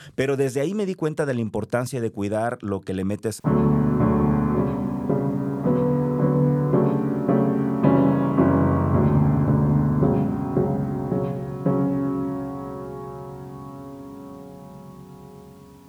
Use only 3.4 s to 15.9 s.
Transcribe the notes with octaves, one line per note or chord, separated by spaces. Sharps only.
E1 D2 D3 F#3 A3
E1 D2 D3 F#3 A3
E2 C#3 G3
E2 C#3 G3
E2 D3 F#3 B3
E2 D3 F#3 B3
C#3 F#3 A3 D4 G4
C#3 F#3 A3 D4 G4
F#1 F#2 E3 G3 C#4
F#1 F#2 E3 G3 C#4
E1 D2 D3
E1 D2 D3
C#2 C#3 F#3
C#2 C#3 F#3
C#3 F#3 C#4
C#3 F#3 C#4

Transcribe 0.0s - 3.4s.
Pero desde ahí me di cuenta de la importancia de cuidar lo que le metes